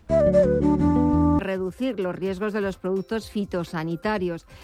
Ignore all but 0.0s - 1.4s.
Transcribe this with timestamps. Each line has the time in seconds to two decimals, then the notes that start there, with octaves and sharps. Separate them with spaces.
0.10 D2 E5
0.20 D5
0.26 F#3
0.33 D5
0.44 D2 B4
0.62 F#3 D4
0.79 E2 D4
0.96 B3
1.13 E2